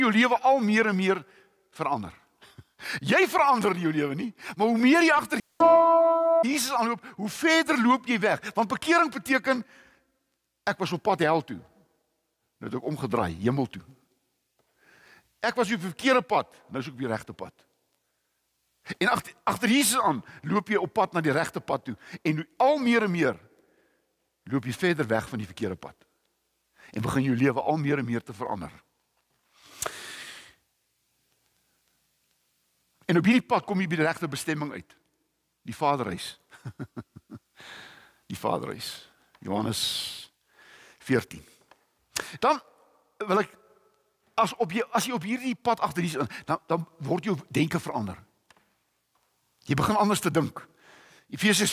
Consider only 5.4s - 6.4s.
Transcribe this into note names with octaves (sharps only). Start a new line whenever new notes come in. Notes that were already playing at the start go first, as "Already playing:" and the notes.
E4 C6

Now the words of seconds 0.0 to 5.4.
jou lewe al meer en meer verander. Jy verander jou lewe nie, maar hoe meer jy agter